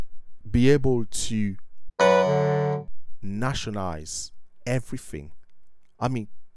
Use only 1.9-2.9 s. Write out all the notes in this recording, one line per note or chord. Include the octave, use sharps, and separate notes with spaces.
F#2 B4 F#5
D3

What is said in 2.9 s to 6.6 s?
nationalize everything. I mean,